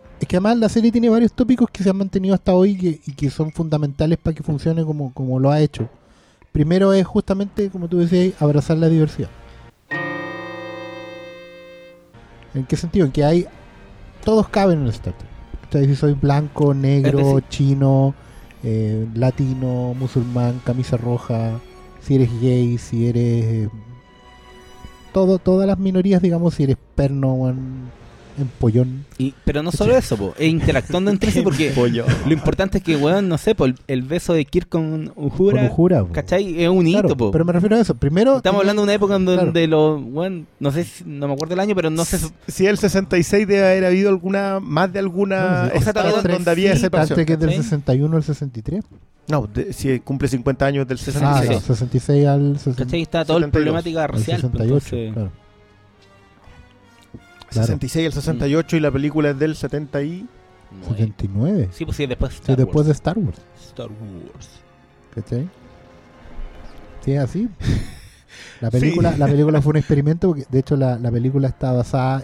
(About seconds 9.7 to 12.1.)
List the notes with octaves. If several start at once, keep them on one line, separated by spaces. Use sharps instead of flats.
A2 D3 F3 C5 A#6